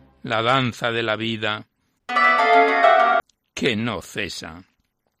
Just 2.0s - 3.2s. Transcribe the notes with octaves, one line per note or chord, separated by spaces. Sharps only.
B3
D5 E5
E4
A4 D#5 F5
C#4
F#4
G4 E5 F#5
A#3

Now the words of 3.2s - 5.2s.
que no cesa.